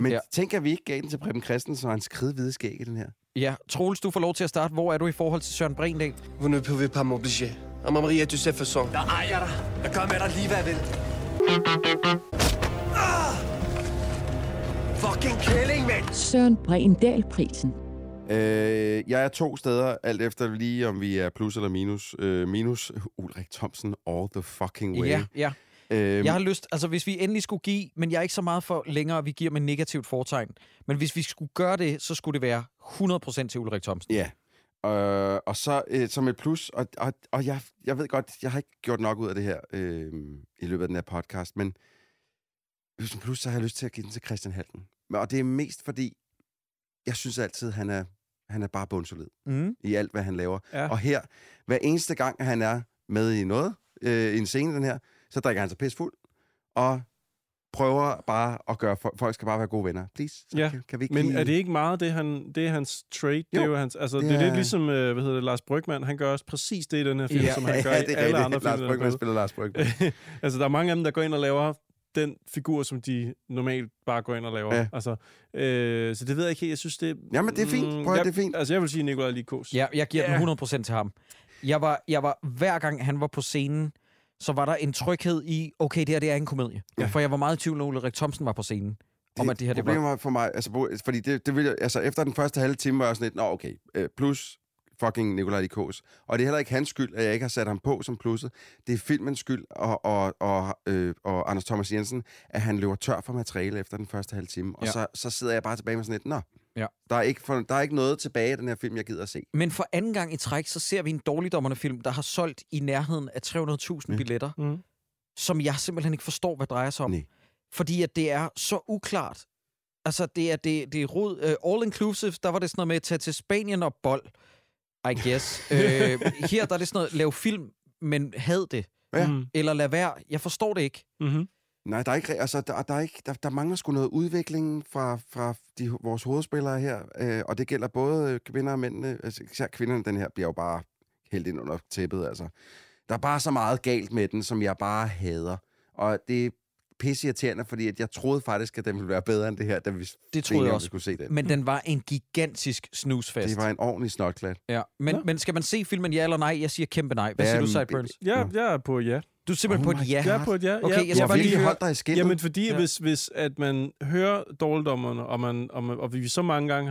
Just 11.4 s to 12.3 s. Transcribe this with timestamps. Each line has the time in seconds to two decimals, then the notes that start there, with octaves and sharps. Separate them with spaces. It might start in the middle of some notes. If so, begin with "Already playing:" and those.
Already playing: F#4 G#4
11.49 F3
11.67 E3
11.86 E3
12.05 F3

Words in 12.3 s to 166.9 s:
Ah! Fucking kælling, mand! Søren Brindal-prisen. Øh, jeg er to steder, alt efter lige om vi er plus eller minus. Øh, minus Ulrik Thomsen all the fucking way. Ja, ja. Øhm, Jeg har lyst, altså hvis vi endelig skulle give, men jeg er ikke så meget for længere, at vi giver med negativt fortegn. Men hvis vi skulle gøre det, så skulle det være 100% til Ulrik Thomsen. Ja. Øh, og så øh, som et plus, og, og, og jeg, jeg ved godt, jeg har ikke gjort nok ud af det her øh, i løbet af den her podcast, men som plus, så har jeg lyst til at give den til Christian Halten. Og det er mest fordi, jeg synes altid, han er, han er bare bundsolid Mm. i alt, hvad han laver. Ja. Og her, hver eneste gang, han er med i noget, øh, i en scene den her, så drikker han sig pis fuld, og prøver bare at gøre, folk skal bare være gode venner. Please, så Ja, kan, kan vi ikke Men lige... er det ikke meget det, han, det er hans trait? Det er Jo. jo hans, altså, Det det, er lidt ligesom, øh, hvad hedder det, Lars Brygman. Han gør også præcis det i den her film, Ja, som han gør i det er alle rigtigt. andre Lars film. Brygman spiller Lars Brygman. altså, der er mange af dem, der går ind og laver den figur, som de normalt bare går ind og laver. Ja. Altså, øh, så det ved jeg ikke helt. Jeg synes, det... Jamen, det er fint. Prøv at, jeg, det er fint. Altså, jeg vil sige Nikolaj Likos. Ja, jeg giver Ja. den 100% til ham. Jeg var, jeg var, hver gang han var på scenen, så var der en tryghed i, okay, det her det er en komedie. Ja. For jeg var meget i tvivl, når Ulrik Thomsen var på scenen. om at det her det var... Problemet var for mig, altså, fordi det, det ville, jeg- altså efter den første halve time var jeg sådan lidt, nå okay, øh, plus fucking Nikolaj Likos. Og det er heller ikke hans skyld, at jeg ikke har sat ham på som plusset. Det er filmens skyld, og, og, og, øh, og Anders Thomas Jensen, at han løber tør for materiale efter den første halve time. Og Ja. så, så sidder jeg bare tilbage med sådan lidt, nå, Ja. der, er ikke for, der er ikke noget tilbage af den her film, jeg gider at se. Men for anden gang i træk, så ser vi en dårligdommerne film, der har solgt i nærheden af 300.000 billetter, Mm. som jeg simpelthen ikke forstår, hvad det drejer sig om. Nej. Fordi at det er så uklart. Altså, det er, det, det er rod, uh, all inclusive, der var det sådan noget med at tage til Spanien og bold, I guess. uh, her der er det sådan noget, lav film, men had det. Ja. Mm. Eller lad være. Jeg forstår det ikke. Mm-hmm. Nej, der er ikke, altså, der, der, er ikke, der, der mangler sgu noget udvikling fra, fra de, vores hovedspillere her, øh, og det gælder både øh, kvinder og mændene. Altså, især kvinderne, den her, bliver jo bare hældt ind under tæppet, altså. Der er bare så meget galt med den, som jeg bare hader. Og det er pisse irriterende, fordi at jeg troede faktisk, at den ville være bedre end det her, da vi Det troede jeg også. vi skulle se den. Men den var en gigantisk snusfest. Det var en ordentlig snotklat. Ja. Men, Ja. men skal man se filmen ja eller nej? Jeg siger kæmpe nej. Hvad siger Øhm, du, Sideburns? Ja, jeg er på ja. Du er simpelthen Oh på et ja. Jeg er på et ja. Okay, ja. jeg skal har bare lige holdt dig i skinnet. Jamen, fordi ja. hvis, hvis at man hører dårligdommerne, og, man, og, man, og vi så mange gange